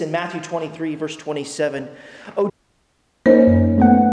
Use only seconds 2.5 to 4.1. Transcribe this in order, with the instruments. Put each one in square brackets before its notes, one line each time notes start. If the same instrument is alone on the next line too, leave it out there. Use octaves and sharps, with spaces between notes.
[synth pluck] A#3 C#4 D#4 [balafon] C5
[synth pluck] F#2
A3 B3 F#5